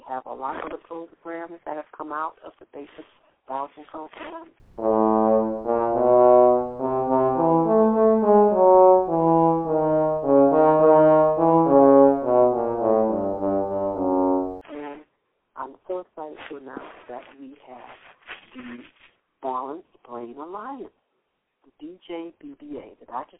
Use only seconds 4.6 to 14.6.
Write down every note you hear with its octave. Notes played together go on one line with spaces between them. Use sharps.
A2
A#2
B2
C3
C3
E3
A3
A3
G#3
F#3
E3
D#3
C#3
D#3
D#3
E3
C#3
B2
A#2
A2
G2
G2
G2
F#2